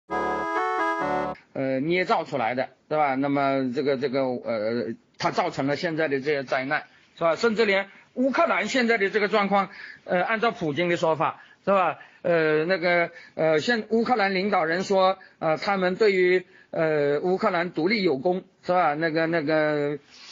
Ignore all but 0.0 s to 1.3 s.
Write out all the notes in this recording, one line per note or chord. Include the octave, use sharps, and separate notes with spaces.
D2 D3 F#3 E4 G#4
F#4 A4
E4 G#4
D2 D3 F#3 D4 F#4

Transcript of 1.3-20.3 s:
呃捏造出来的，对吧？那么这个这个呃，它造成了现在的这些灾难，是吧？甚至连乌克兰现在的这个状况，呃，按照普京的说法，是吧？呃，那个呃，现乌克兰领导人说，呃，他们对于呃乌克兰独立有功，是吧？那个那个